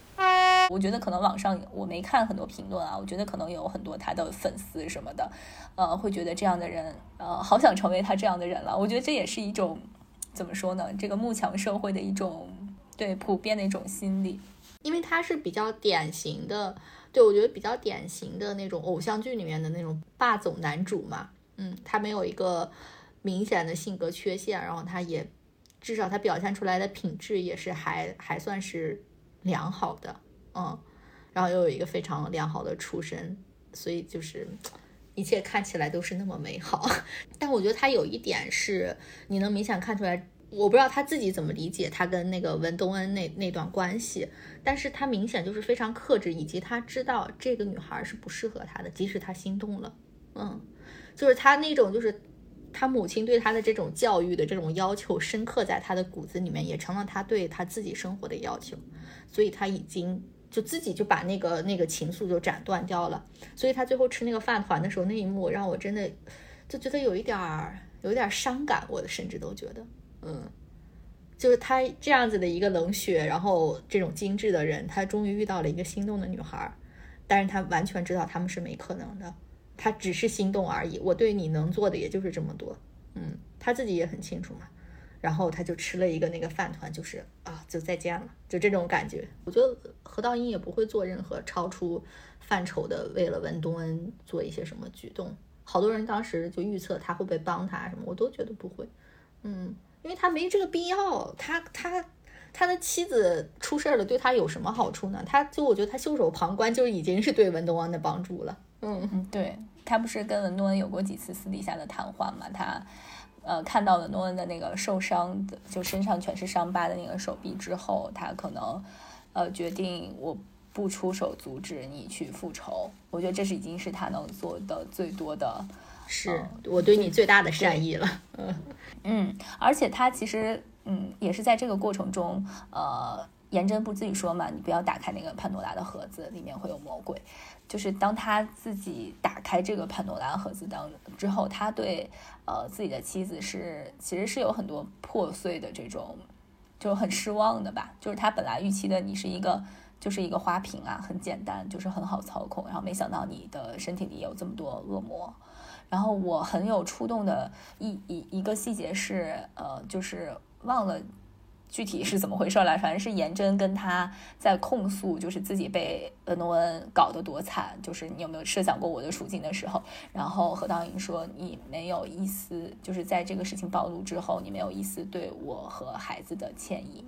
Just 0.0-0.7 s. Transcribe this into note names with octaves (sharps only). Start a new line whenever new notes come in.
F#4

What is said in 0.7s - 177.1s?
我觉得可能网上我没看很多评论啊，我觉得可能有很多他的粉丝什么的，呃，会觉得这样的人，呃，好想成为他这样的人了。我觉得这也是一种。怎么说呢？这个慕强社会的一种对普遍的一种心理，因为他是比较典型的，对我觉得比较典型的那种偶像剧里面的那种霸总男主嘛。嗯，他没有一个明显的性格缺陷，然后他也至少他表现出来的品质也是还还算是良好的。嗯，然后又有一个非常良好的出身，所以就是。一切看起来都是那么美好，但我觉得他有一点是你能明显看出来，我不知道他自己怎么理解他跟那个文东恩那那段关系，但是他明显就是非常克制，以及他知道这个女孩是不适合他的，即使他心动了，嗯，就是他那种就是他母亲对他的这种教育的这种要求深刻在他的骨子里面，也成了他对他自己生活的要求，所以他已经。就自己就把那个那个情愫就斩断掉了，所以他最后吃那个饭团的时候那一幕让我真的就觉得有一点儿有一点伤感，我甚至都觉得，嗯，就是他这样子的一个冷血，然后这种精致的人，他终于遇到了一个心动的女孩，但是他完全知道他们是没可能的，他只是心动而已，我对你能做的也就是这么多，嗯，他自己也很清楚嘛。然后他就吃了一个那个饭团，就是啊，就再见了，就这种感觉。我觉得何道英也不会做任何超出范畴的，为了文东恩做一些什么举动。好多人当时就预测他会不会帮他什么，我都觉得不会。嗯，因为他没这个必要。他他他的妻子出事儿了，对他有什么好处呢？他就我觉得他袖手旁观就已经是对文东恩的帮助了。嗯，对他不是跟文东恩有过几次私底下的谈话嘛？他。呃，看到了诺恩的那个受伤的，就身上全是伤疤的那个手臂之后，他可能，呃，决定我不出手阻止你去复仇。我觉得这是已经是他能做的最多的，是我对你最大的善意了。嗯嗯，而且他其实，嗯，也是在这个过程中，呃。颜真不自己说嘛？你不要打开那个潘多拉的盒子，里面会有魔鬼。就是当他自己打开这个潘多拉盒子当之后，他对呃自己的妻子是其实是有很多破碎的这种，就很失望的吧。就是他本来预期的你是一个就是一个花瓶啊，很简单，就是很好操控，然后没想到你的身体里有这么多恶魔。然后我很有触动的一一一个细节是，呃，就是忘了。具体是怎么回事来？反正是颜真跟他在控诉，就是自己被恩诺恩搞得多惨。就是你有没有设想过我的处境的时候？然后何道英说你没有一丝，就是在这个事情暴露之后，你没有一丝对我和孩子的歉意。